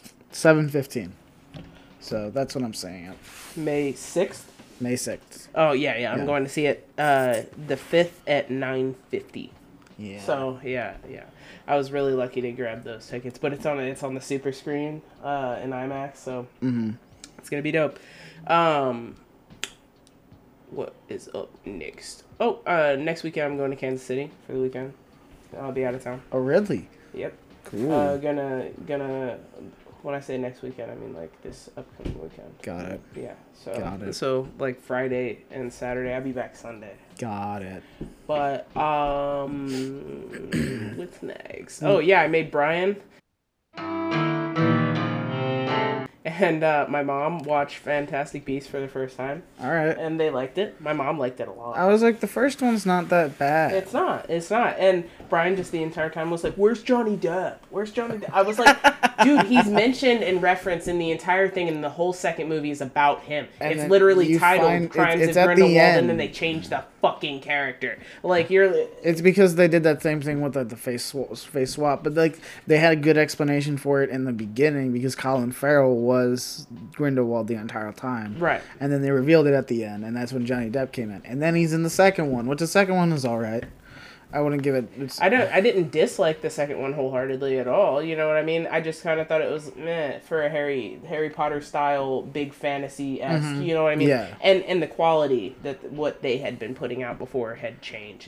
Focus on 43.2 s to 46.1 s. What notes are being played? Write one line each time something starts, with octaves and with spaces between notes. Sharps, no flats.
G2 E4
D3 D#3 A#3
A#2 D#3 E3 G3
C#3 F3
C3 C4
D3 G#3 A3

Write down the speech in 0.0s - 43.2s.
seven fifteen. So that's what I'm saying. May sixth. May sixth. Oh yeah, yeah. I'm Yeah. going to see it uh, the fifth at nine fifty. Yeah. So yeah, yeah. I was really lucky to grab those tickets, but it's on it's on the super screen uh, in IMAX, so mm-hmm. it's gonna be dope. Um, what is up next? Oh, uh, next weekend I'm going to Kansas City for the weekend. I'll be out of town. Oh really? Yep. Cool. Uh, gonna gonna. When I say next weekend, I mean like this upcoming weekend. Got it. Yeah. So Got it. so like Friday and Saturday. I'll be back Sunday. Got it. But um, what's next? Oh yeah, I made Brian